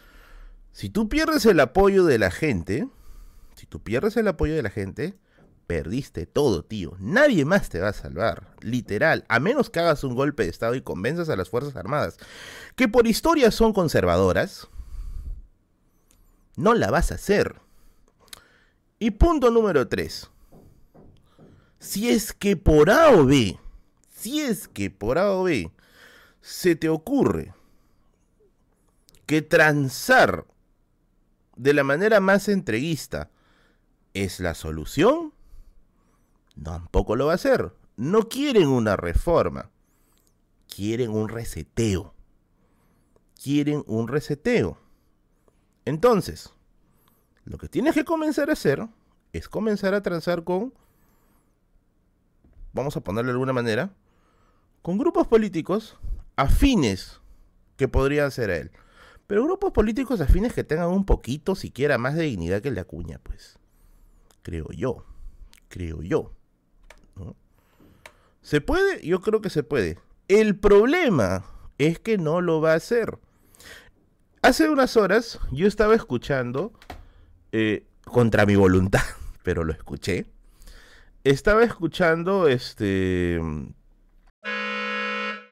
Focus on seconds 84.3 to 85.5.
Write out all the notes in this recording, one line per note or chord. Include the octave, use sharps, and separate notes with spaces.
G#3 A4 B4 C#5